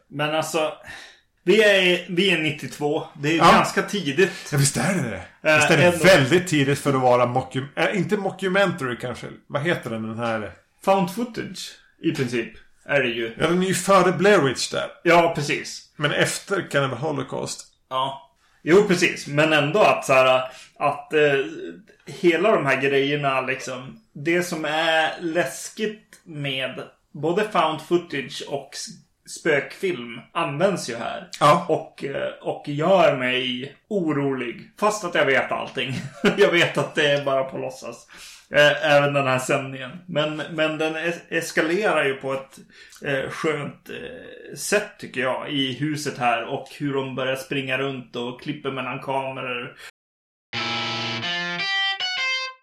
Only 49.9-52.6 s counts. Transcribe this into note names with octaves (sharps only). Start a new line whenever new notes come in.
A#2 E4
F3
G4
F#5
C5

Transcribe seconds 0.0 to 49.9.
Men alltså, Vi är, vi är 92. Det är Ja. ganska tidigt. Ja, visst är det det. Eh, Visst är det ändå. väldigt tidigt för att vara mockum... Äh, inte mockumentary kanske. Vad heter den, den här? Found footage. I princip. Är det ju. Ja, den är ju före Blair Witch där. Ja, precis. Men efter Cannibal Holocaust. Ja. Jo, precis. Men ändå att så här, att eh, hela de här grejerna liksom. Det som är läskigt med både found footage och spökfilm används ju här. Ja. Och, eh, och gör mig orolig. Fast att jag vet allting. jag vet att det är bara på låtsas. Eh, Även den här sändningen. Men, men den es- eskalerar ju på ett eh, skönt eh, sätt tycker jag. I huset här. Och hur de börjar springa runt och klipper mellan kameror.